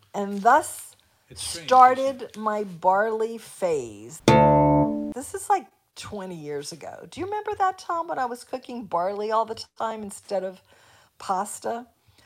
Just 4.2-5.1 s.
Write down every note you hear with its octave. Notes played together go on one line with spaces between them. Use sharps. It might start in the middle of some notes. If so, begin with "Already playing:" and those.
D2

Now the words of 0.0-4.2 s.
And thus started my barley phase.